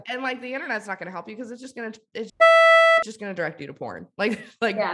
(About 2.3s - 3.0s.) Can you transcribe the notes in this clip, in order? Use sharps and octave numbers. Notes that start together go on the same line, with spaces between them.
E5